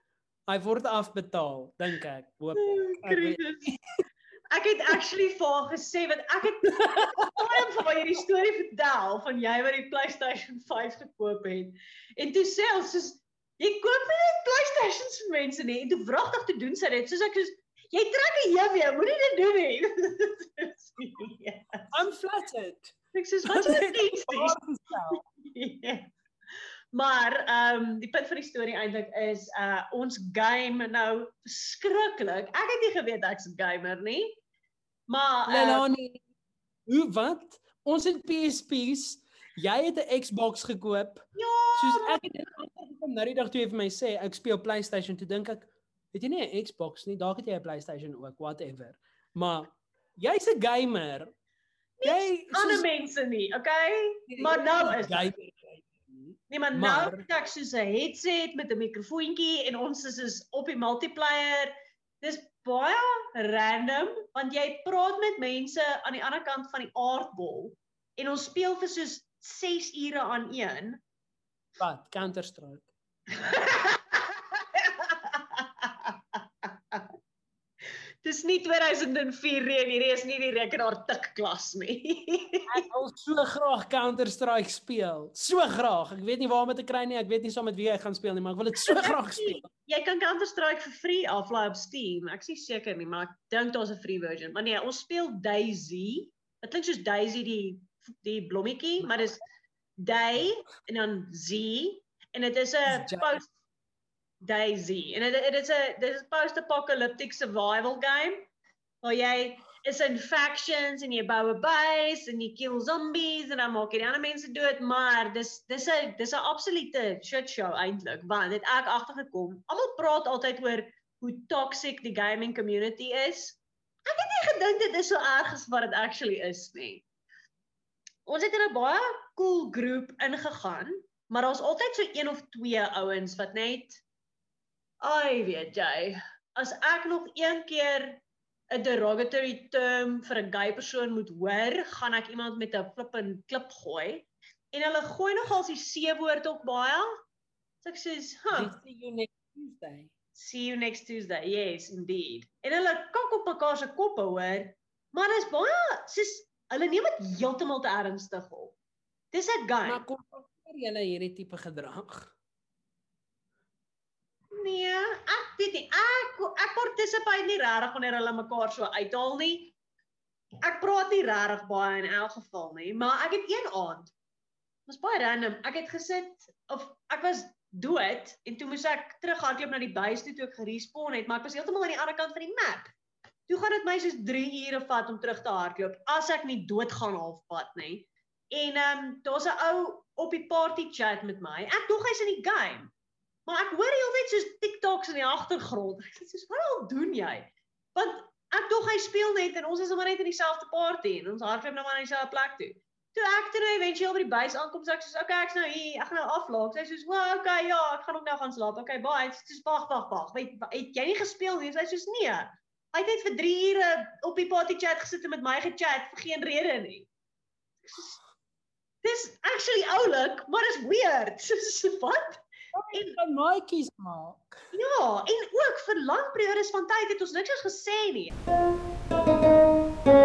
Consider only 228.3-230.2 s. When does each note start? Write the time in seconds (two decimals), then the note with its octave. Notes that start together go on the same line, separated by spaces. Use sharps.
228.47 F4
229.11 E4
229.27 D#4
229.42 D#4
230.06 C#4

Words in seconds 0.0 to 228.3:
hy word afbetaal dink ek hoop Ek weet- Christus. Ek het actually vir haar gesê want ek het baie vir haar hierdie storie vertel van jy wat die PlayStation 5 gekoop het. En toe sê ons soos jy koop nie PlayStations vir mense nie en toe wragtig te doen sy dit soos ek soos jy trek 'n juwee, moenie dit doen nie. Ja. I'm flattered Ek sê wat jy dink. Gestel. Ja. Maar ehm um, die punt van die storie eintlik is uh ons game nou verskriklik. Ek het nie geweet ek's 'n gamer nie. Maar uh, Lelani hoe wat ons het PSP's jy het 'n Xbox gekoop ja, soos ek het agtergekom nou die dag toe jy vir my sê ek speel PlayStation toe dink ek het jy nie 'n Xbox nie dalk het jy 'n PlayStation ook whatever maar jy's 'n gamer jy ander mense nie, okay? Maar nou is gamer nee, maar, maar- nou het ek soos 'n headset met 'n mikrofoontjie en ons is is op die multiplayer. Dis baie random want jy praat met mense aan die ander kant van die aardbol en ons speel vir soos 6 ure aan een. wat Counter Dis nie 2004 nie, en hierdie is nie die rekenaar tik klas nie. ek wil so graag Counter Strike speel so graag ek weet nie waar om dit te kry nie ek weet nie saam met wie ek gaan speel nie maar ek wil dit so graag speel Jy kan Counter Strike vir free aflaai op Steam. Ek is nie seker nie, maar ek dink daar's 'n free version. Maar nee, ons speel Daisy. Dit klink soos Daisy die die blommetjie, maar dis Day en dan Z en dit is 'n post Daisy. En dit dit is 'n dit is post-apocalyptic survival game waar jy is in factions en jy bou 'n base en jy kill zombies en dan maak jy die ander mense dood, maar dis dis 'n dis 'n absolute shit show eintlik, want dit ek agtergekom. Almal praat altyd oor hoe toxic die gaming community is. Ek het nie gedink dit is so erg as wat dit actually is nie. Ons het in 'n baie cool groep ingegaan, maar daar's altyd so een of twee ouens wat net ai weet jy, as ek nog een keer 'n derogatory term vir 'n gay persoon moet hoor, gaan ek iemand met 'n flippin klip gooi. En hulle gooi nogals die C-woord ook baie. So ek sê, "Huh, see you next Tuesday see you next Tuesday." Yes, indeed. En hulle kak op mekaar se koppe, hoor. Maar dis baie soos hulle neem dit heeltemal te ernstig op. Dis 'n guy. maar kom jy hierdie tipe gedrag Nee, ek weet nie. Ek ek participate nie regtig wanneer hulle mekaar so uithaal nie. Ek praat nie regtig baie in elk geval nie, maar ek het een aand. Was baie random. Ek het gesit of ek was dood en toe moes ek terughardloop na die base toe toe ek gerespawn het, maar ek was heeltemal aan die ander kant van die map. Toe gaan dit my soos 3 ure vat om terug te hardloop as ek nie doodgaan halfpad nie. En ehm um, daar's 'n ou op die party chat met my. Ek dog hy's in die game. Maar ek hoor heeltyd soos TikToks in die agtergrond. Ek sê soos wat al doen jy? Want ek dog hy speel net en ons is maar net in dieselfde party en ons hardloop nou maar na dieselfde plek toe. Toe ek toe nou eventueel by die base aankom, sê ek soos okay, ek's nou hier, ek gaan nou aflaak. Sy sê soos, "Well, okay, ja, ek gaan ook nou gaan slaap. Okay, bye." Sy sê, "Wag, wag, wag. Weet het jy nie gespeel nie?" Sy sê soos, "Nee." Hy het vir 3 ure op die party chat gesit en met my gechat vir geen rede nie. Dis actually oulik, maar is weird. Soos wat? En dan maatjies maak. Ja, en ook vir lang periodes van tyd het ons niks eens gesê nie.